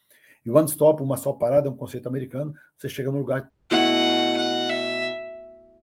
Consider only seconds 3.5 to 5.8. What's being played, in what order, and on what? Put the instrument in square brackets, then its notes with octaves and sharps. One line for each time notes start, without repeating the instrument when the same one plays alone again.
[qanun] B2 A3 E4 [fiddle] F#5
[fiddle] F#5
E5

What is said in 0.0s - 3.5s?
E One Stop, uma só parada, é um conceito americano, você chega no lugar que